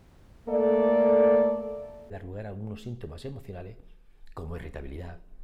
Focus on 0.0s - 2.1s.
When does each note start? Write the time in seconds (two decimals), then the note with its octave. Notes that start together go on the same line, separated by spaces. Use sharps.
0.49 A3 A#3 A4 D5